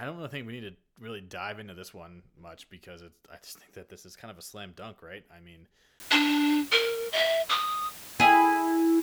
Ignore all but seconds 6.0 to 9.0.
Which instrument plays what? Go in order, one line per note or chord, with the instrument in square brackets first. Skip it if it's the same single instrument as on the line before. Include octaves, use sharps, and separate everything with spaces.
[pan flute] D4
A#4
E5
D#6
[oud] E4 G#4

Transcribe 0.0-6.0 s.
don't really think we need to really dive into this one much because it's I just think that this is kind of a slam dunk, right? I mean,